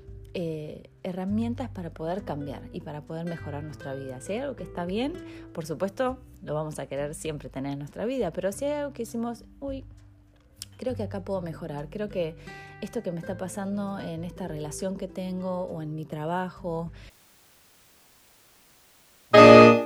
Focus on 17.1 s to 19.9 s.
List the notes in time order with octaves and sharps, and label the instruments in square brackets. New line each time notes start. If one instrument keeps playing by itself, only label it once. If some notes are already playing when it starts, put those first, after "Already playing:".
[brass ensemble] A#2 [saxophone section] D4 G#4 D#5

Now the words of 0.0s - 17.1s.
eh, herramientas para poder cambiar y para poder mejorar nuestra vida. Si hay algo que está bien, por supuesto, lo vamos a querer siempre tener en nuestra vida, pero si hay algo que hicimos, uy, creo que acá puedo mejorar, creo que esto que me está pasando en esta relación que tengo o en mi trabajo